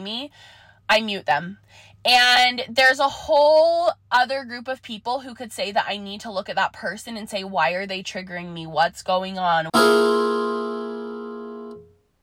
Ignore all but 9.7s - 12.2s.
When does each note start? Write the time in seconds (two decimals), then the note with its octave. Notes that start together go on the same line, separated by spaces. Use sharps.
9.74 A#3 E4 F4 G#4 A#4 C5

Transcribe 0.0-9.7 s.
me, I mute them. And there's a whole other group of people who could say that I need to look at that person and say, why are they triggering me? What's going on?